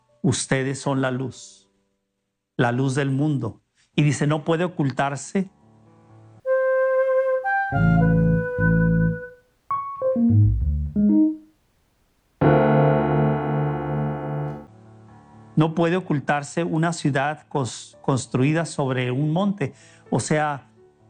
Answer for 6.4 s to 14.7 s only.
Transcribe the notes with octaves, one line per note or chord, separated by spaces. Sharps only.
C5
G5
A1 C#3 F5
B4
A1
C#6
C5
A#3
G#2
A#1
D2
G#3
D#4
D2 A3 C4 F4 A#4 F#6